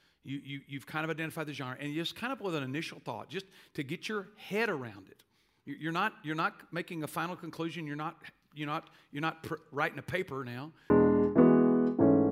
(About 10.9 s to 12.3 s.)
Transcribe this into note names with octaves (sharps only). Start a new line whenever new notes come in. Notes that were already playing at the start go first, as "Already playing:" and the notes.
Already playing: E2 B2 G#3 D4
E3 G#3 B3 F#4
G#2 E3 A3 C#4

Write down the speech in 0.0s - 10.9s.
You, you, you've kind of identified the genre, and just kind of with an initial thought, just to get your head around it. You're not, you're not making a final conclusion. You're not, you're not, you're not pr- writing a paper now.